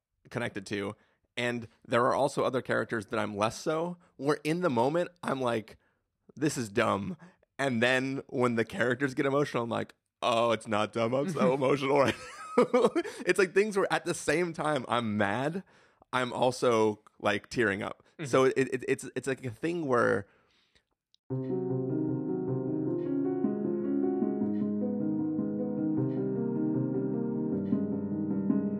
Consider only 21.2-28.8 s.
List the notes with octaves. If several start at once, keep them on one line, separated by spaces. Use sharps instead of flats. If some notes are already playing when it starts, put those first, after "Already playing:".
C3
F#3
C3
D#3
C3
F#3
C3
D#3
F3
C#4
F#4
G#3
F3
C#4
F#4
G#3
G#2
G#3
B3
D#3
G#2
G#3
B3
D#3
C3
G3
A#3
D#3
C3
G3
A#3
D#3
G2
G#3
G2
D#3
G2
G#3